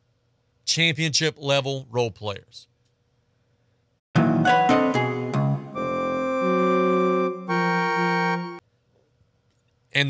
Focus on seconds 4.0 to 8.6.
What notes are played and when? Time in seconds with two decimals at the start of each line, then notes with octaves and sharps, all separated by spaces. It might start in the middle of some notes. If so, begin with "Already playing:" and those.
4.15 A#2 D#3 E3 F#3
4.45 B4 C#5 F#5
4.69 C4 D4 A4 D#5
4.94 B2 G#4
5.33 C#2
5.75 F1 C4 D6
6.42 F#3
7.49 F3 A#4 G5 C#6
7.97 F3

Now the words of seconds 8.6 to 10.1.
And